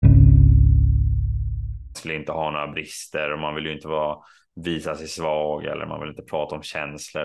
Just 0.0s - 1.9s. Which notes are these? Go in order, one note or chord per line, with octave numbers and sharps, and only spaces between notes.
G#1 C#2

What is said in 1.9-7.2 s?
skulle inte ha några brister och man vill ju inte vara, visa sig svag eller man vill inte prata om känslor